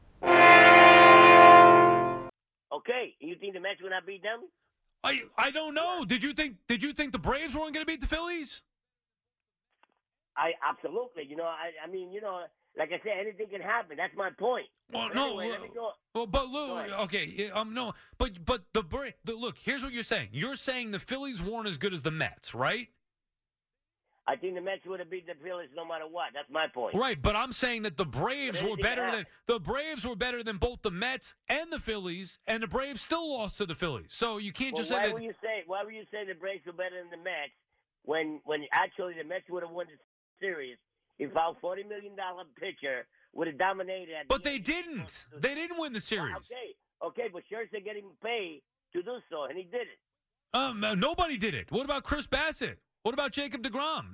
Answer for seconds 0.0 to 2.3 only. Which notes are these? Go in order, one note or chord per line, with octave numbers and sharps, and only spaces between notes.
F2 A2 C3 F4